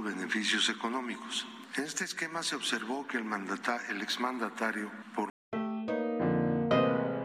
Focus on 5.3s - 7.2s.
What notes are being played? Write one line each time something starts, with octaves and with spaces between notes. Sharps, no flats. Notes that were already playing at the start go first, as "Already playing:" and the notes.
A3 G4
A#3 D#4 B4 C#5
F2 A#2 D3
A1 C3 G#3 B4 C5 D#5